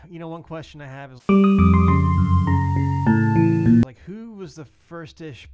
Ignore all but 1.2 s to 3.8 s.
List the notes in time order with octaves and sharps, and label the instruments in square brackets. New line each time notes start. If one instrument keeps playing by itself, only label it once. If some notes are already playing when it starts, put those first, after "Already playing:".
[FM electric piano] G3 D6
D#6
F2 D6
C6
C#3 C6
F#2
C#3 A#5
C#3
A2 A5
E3
A#2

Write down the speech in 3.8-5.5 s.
like, who was the first-ish